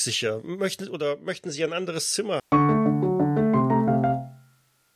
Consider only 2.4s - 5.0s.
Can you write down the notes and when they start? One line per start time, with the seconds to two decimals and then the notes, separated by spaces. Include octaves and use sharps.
2.52 D3 C#6
2.69 A3
2.86 D3
3.02 F#3
3.20 D3
3.37 A3
3.54 C3 C6
3.70 A3 A#5
3.87 C3 F5
4.04 F5